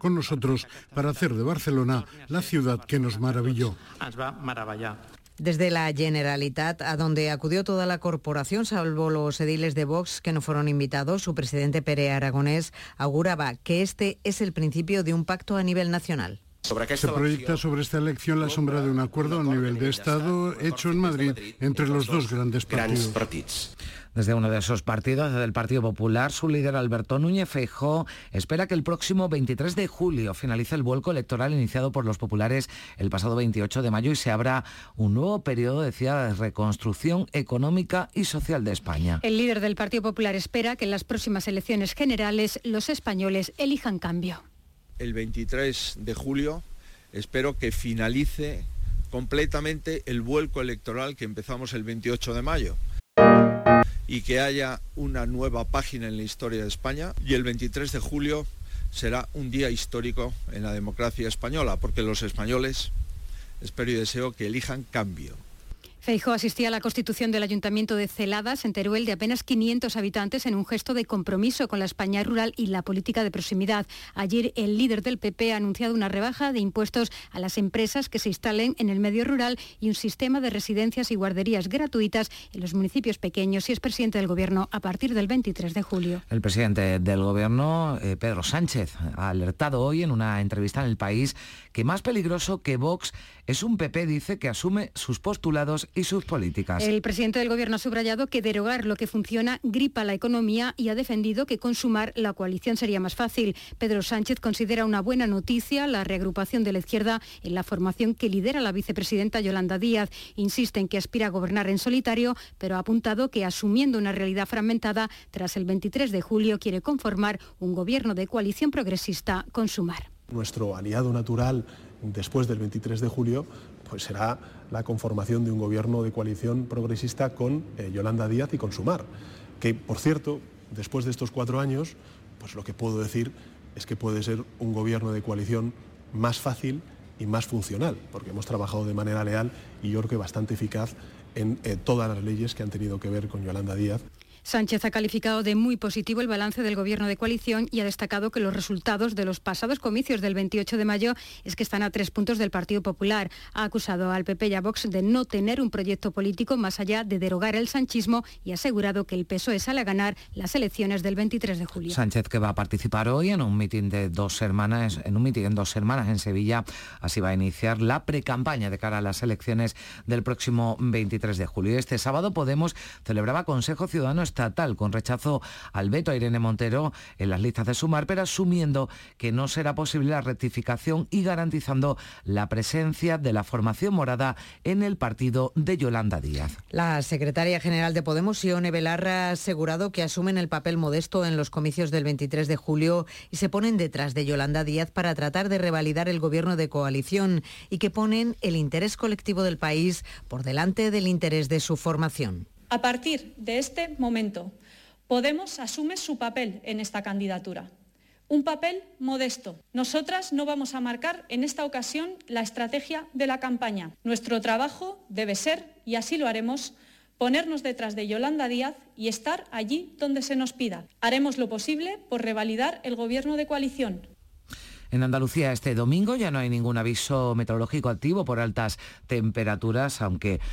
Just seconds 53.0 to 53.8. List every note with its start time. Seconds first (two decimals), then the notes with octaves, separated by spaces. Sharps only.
53.18 A#2 G3 A#3 D#5
53.66 A#2 D#5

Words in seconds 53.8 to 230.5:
y que haya una nueva página en la historia de España y el 23 de julio será un día histórico en la democracia española porque los españoles espero y deseo que elijan cambio Feijóo asistía a la constitución del Ayuntamiento de Celadas, en Teruel, de apenas 500 habitantes, en un gesto de compromiso con la España rural y la política de proximidad. Ayer el líder del PP ha anunciado una rebaja de impuestos a las empresas que se instalen en el medio rural y un sistema de residencias y guarderías gratuitas en los municipios pequeños y es presidente del Gobierno a partir del 23 de julio. El presidente del Gobierno, eh, Pedro Sánchez, ha alertado hoy en una entrevista en El País que más peligroso que Vox es un PP, dice, que asume sus postulados y sus políticas. El presidente del Gobierno ha subrayado que derogar lo que funciona gripa la economía y ha defendido que consumar la coalición sería más fácil. Pedro Sánchez considera una buena noticia la reagrupación de la izquierda en la formación que lidera la vicepresidenta Yolanda Díaz. Insiste en que aspira a gobernar en solitario, pero ha apuntado que asumiendo una realidad fragmentada, tras el 23 de julio quiere conformar un gobierno de coalición progresista con Sumar. Nuestro aliado natural después del 23 de julio pues será la conformación de un gobierno de coalición progresista con eh, Yolanda Díaz y con Sumar, que por cierto, después de estos cuatro años, pues lo que puedo decir es que puede ser un gobierno de coalición más fácil y más funcional, porque hemos trabajado de manera leal y yo creo que bastante eficaz en eh, todas las leyes que han tenido que ver con Yolanda Díaz. Sánchez ha calificado de muy positivo el balance del gobierno de coalición y ha destacado que los resultados de los pasados comicios del 28 de mayo es que están a tres puntos del Partido Popular. Ha acusado al PP y a Vox de no tener un proyecto político más allá de derogar el sanchismo y ha asegurado que el PSOE sale a ganar las elecciones del 23 de julio. Sánchez que va a participar hoy en un mitin de dos hermanas, en un mitin en dos hermanas en Sevilla, así va a iniciar la precampaña de cara a las elecciones del próximo 23 de julio. Este sábado Podemos celebraba Consejo Ciudadano estatal con rechazo al veto a Irene Montero en las listas de Sumar, pero asumiendo que no será posible la rectificación y garantizando la presencia de la formación morada en el partido de Yolanda Díaz. La secretaria general de Podemos, Ione Belarra, ha asegurado que asumen el papel modesto en los comicios del 23 de julio y se ponen detrás de Yolanda Díaz para tratar de revalidar el gobierno de coalición y que ponen el interés colectivo del país por delante del interés de su formación. A partir de este momento, Podemos asume su papel en esta candidatura. Un papel modesto. Nosotras no vamos a marcar en esta ocasión la estrategia de la campaña. Nuestro trabajo debe ser, y así lo haremos, ponernos detrás de Yolanda Díaz y estar allí donde se nos pida. Haremos lo posible por revalidar el gobierno de coalición, en Andalucía este domingo ya no hay ningún aviso meteorológico activo por altas temperaturas, aunque